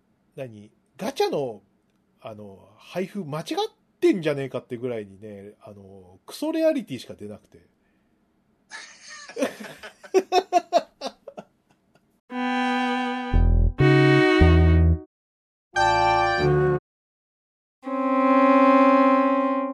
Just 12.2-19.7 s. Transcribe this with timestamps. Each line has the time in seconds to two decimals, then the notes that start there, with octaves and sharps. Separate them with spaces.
12.33 B3 G5
13.33 E1
13.80 C#3 D#4 F#4
14.41 E2
15.76 A1 F4 D5 G5 A5
16.37 D2 D3 F3 F#4
17.87 C4 C#4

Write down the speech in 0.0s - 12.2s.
何ガチャの、あの、配布間違ってんじゃねえかってぐらいにね、あの、クソレアリティしか出なくて。